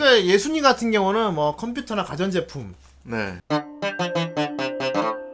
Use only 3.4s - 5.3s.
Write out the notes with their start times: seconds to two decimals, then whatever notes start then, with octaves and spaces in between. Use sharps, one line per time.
3.50 D3
3.82 G3
3.99 F3
4.15 E3
4.37 D3
4.59 C3
4.80 C3
4.94 G2
5.02 A2